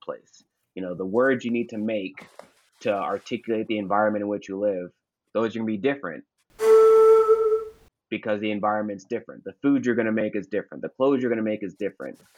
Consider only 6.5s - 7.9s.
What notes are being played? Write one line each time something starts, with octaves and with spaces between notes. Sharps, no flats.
A4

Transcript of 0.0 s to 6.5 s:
place. You know, the words you need to make to articulate the environment in which you live, those are going to be different